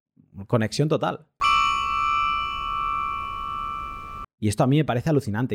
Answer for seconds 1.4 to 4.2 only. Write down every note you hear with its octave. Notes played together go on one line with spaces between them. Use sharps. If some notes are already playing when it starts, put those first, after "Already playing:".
C#6 D6 E6 D7 F#7